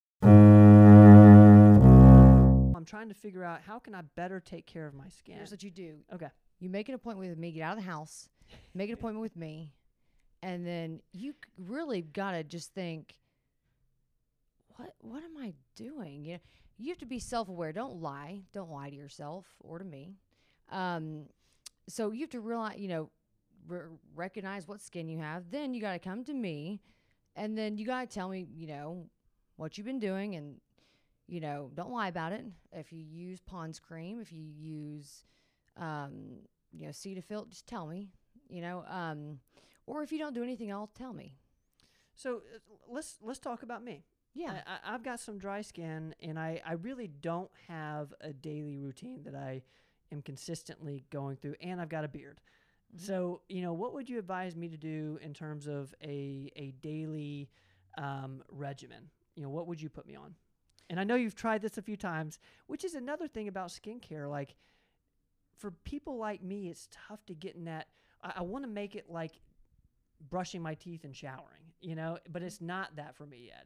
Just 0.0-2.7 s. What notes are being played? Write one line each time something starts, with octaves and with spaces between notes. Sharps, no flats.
G#2
C2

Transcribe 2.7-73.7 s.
I'm trying to figure out how can I better take care of my skin. Here's what you do: okay. you make an appointment with me, get out of the house, make an appointment with me, and then you really gotta just think, what what am I doing? You know, you have to be self aware. Don't lie. Don't lie to yourself or to me. Um, so you have to realize, you know, re- recognize what skin you have. Then you got to come to me, and then you got to tell me, you know, what you've been doing, and you know, don't lie about it. If you use Pond's cream, if you use um, you know, Cetaphil, just tell me, you know, um, or if you don't do anything, I'll tell me. So uh, let's let's talk about me. Yeah. I, I- I've got some dry skin, and I, I really don't have a daily routine that I am consistently going through, and I've got a beard. So, you know, what would you advise me to do in terms of a, a daily um, regimen? You know, what would you put me on? And I know you've tried this a few times, which is another thing about skincare. Like, for people like me, it's tough to get in that. I, I want to make it like brushing my teeth and showering, you know, but it's not that for me yet.